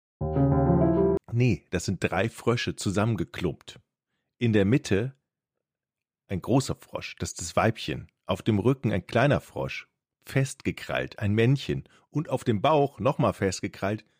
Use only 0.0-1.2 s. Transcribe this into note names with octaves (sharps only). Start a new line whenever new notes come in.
D#2
C#3
D#2
F3
E4
G3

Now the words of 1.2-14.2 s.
nee, das sind drei Frösche zusammengeklumpt. In der Mitte ein großer Frosch, das ist das Weibchen. Auf dem Rücken ein kleiner Frosch, festgekrallt, ein Männchen. Und auf dem Bauch, nochmal festgekrallt,